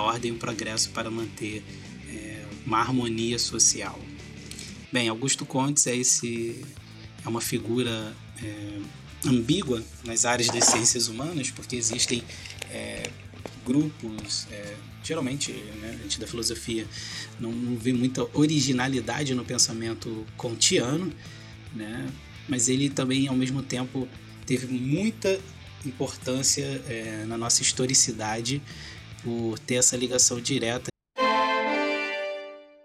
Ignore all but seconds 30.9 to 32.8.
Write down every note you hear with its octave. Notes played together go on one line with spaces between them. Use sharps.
A3 C4 A4 C5
D4 G4 D5